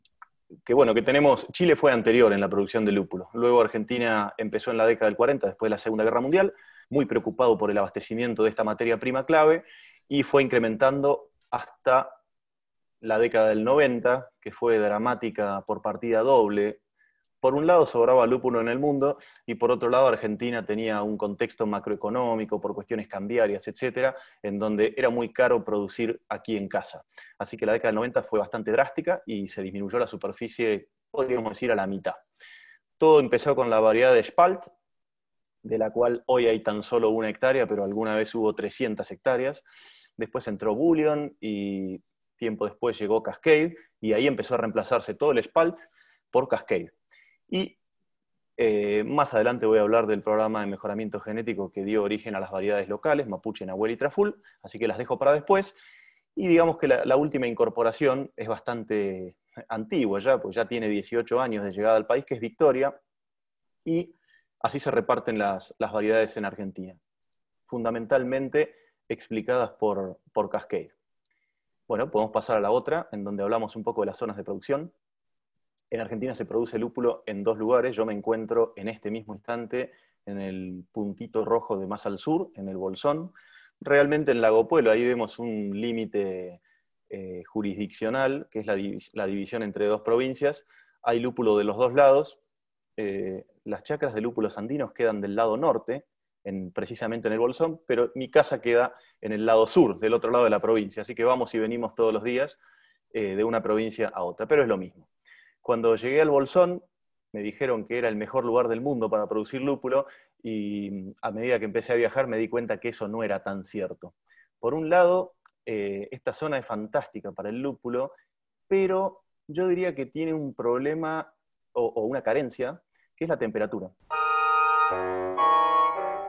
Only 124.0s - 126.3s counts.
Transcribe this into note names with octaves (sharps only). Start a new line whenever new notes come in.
A4 A#4 G5 A#5 D#6
F#2
E3 D#4 A#4 G#5 B5 C#6
D#3 F#3 G3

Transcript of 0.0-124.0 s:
bueno, que tenemos, Chile fue anterior en la producción de lúpulo. Luego Argentina empezó en la década del 40, después de la Segunda Guerra Mundial, muy preocupado por el abastecimiento de esta materia prima clave, y fue incrementando hasta la década del 90, que fue dramática por partida doble. Por un lado sobraba lúpulo en el mundo y por otro lado Argentina tenía un contexto macroeconómico por cuestiones cambiarias, etcétera, en donde era muy caro producir aquí en casa. Así que la década del 90 fue bastante drástica y se disminuyó la superficie, podríamos decir, a la mitad. Todo empezó con la variedad de Spalt, de la cual hoy hay tan solo una hectárea, pero alguna vez hubo 300 hectáreas. Después entró Bullion y tiempo después llegó Cascade y ahí empezó a reemplazarse todo el Spalt por Cascade. Y eh, más adelante voy a hablar del programa de mejoramiento genético que dio origen a las variedades locales, Mapuche, Nahuel y Traful, así que las dejo para después. Y digamos que la, última incorporación es bastante antigua ya, pues ya tiene 18 años de llegada al país, que es Victoria, y así se reparten las, variedades en Argentina, fundamentalmente explicadas por, por Cascade. Bueno, podemos pasar a la otra, en donde hablamos un poco de las zonas de producción. En Argentina se produce lúpulo en dos lugares. Yo me encuentro en este mismo instante en el puntito rojo de más al sur, en el Bolsón. Realmente en Lago Pueblo, ahí vemos un límite eh, jurisdiccional, que es la, división entre dos provincias. Hay lúpulo de los dos lados. Eh, las chacras de lúpulos andinos quedan del lado norte, precisamente en el Bolsón, pero mi casa queda en el lado sur, del otro lado de la provincia. Así que vamos y venimos todos los días eh, de una provincia a otra, pero es lo mismo. Cuando llegué al Bolsón, me dijeron que era el mejor lugar del mundo para producir lúpulo y a medida que empecé a viajar me di cuenta que eso no era tan cierto. Por un lado, eh, esta zona es fantástica para el lúpulo, pero yo diría que tiene un problema o, una carencia, que es la temperatura.